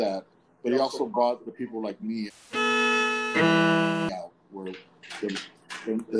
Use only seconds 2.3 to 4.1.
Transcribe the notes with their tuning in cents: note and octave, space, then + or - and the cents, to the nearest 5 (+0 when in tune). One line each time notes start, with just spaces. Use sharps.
B3 -40 A4 -35
E3 +0 G3 +40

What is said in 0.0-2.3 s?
that, but he also brought the people like me